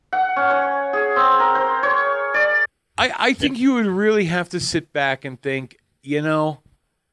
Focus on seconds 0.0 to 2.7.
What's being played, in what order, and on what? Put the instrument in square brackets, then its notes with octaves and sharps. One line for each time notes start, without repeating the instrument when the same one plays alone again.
[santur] F#5
C#4
C#5
G#4
C4
A#4
C5
C#5
D5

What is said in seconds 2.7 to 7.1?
I, I think you would really have to sit back and think, you know,